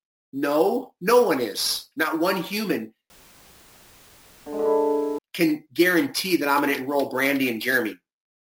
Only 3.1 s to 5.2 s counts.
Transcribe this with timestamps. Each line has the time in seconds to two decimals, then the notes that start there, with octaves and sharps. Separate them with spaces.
4.46 D3
4.53 G#3
4.59 D3
4.65 E4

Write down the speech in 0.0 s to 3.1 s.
No, no one is. Not one human